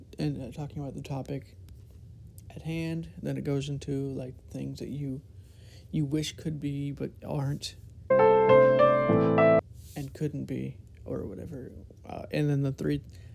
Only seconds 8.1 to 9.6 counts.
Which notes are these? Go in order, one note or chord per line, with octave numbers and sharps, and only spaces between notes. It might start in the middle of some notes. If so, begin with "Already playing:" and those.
Already playing: C3 G3 E4 C5
A4
C3 A3 D4 C5
D5
A2 E3 A3 C4
E5